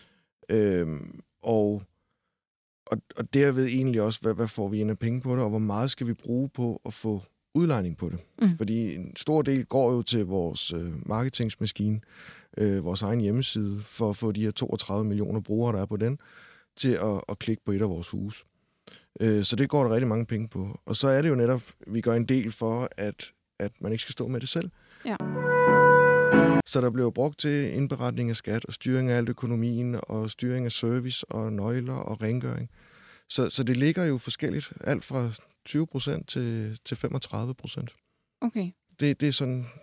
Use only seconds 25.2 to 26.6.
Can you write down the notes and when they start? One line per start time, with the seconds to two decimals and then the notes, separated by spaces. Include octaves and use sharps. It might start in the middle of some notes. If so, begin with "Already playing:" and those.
Already playing: D3 F#3 A3
25.35 B4
25.67 D3 F#3 A3
26.32 D2 C#3 E3 A3 C#4